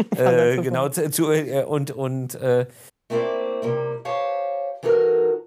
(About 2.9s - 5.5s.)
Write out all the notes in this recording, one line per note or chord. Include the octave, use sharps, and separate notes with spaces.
A3 A#3 C4 E4 C5 D5
C3 G3 A#3
G4 C5 C#5 F5 A5
E3 D#4 F#4 A4 A#4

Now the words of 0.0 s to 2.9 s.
Äh, genau, zu, zu, äh, und, und äh,